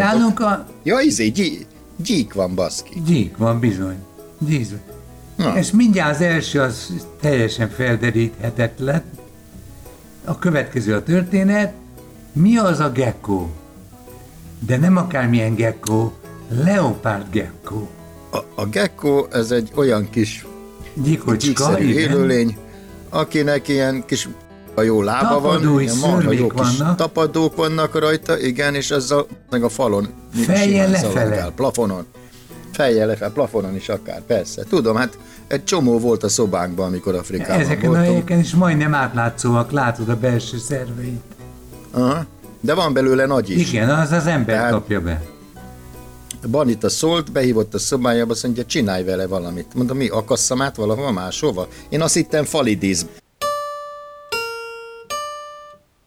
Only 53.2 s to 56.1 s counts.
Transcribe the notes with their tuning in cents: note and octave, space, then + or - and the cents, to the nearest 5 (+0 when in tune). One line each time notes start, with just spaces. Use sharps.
D5 -10
A#4 -20
D5 +10